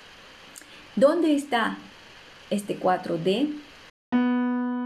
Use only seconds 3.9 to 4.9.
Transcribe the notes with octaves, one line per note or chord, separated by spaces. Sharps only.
B3